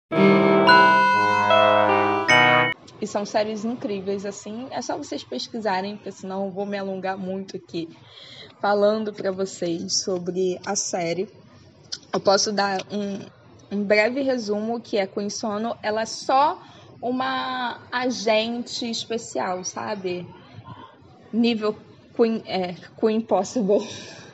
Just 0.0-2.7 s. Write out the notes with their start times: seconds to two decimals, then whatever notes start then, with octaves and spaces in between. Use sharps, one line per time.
0.12 C2 A2 C3 D#3 G3 E4
0.67 C5 B5 F#6
1.14 G#2
1.50 E5
1.89 E4 G4
2.29 B2 D#3 A#6 C#7 F#7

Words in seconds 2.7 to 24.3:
E são séries incríveis, assim. É só vocês pesquisarem, porque senão eu vou me alongar muito aqui falando para vocês sobre a série. Eu posso dar um, um breve resumo que é Queen Sono, ela é só uma agente especial, sabe? Nível Queen, é, Queen Possible.